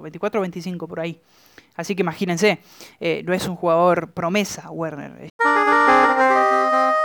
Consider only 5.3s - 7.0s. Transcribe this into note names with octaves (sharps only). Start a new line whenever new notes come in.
D4 A#4
G#4
D4 A#4
C4 G#4
A#4
C4
C5
G4
D#5
C4
C4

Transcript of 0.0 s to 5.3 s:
24 o 25 por ahí. Así que imagínense, no es un jugador promesa, Werner.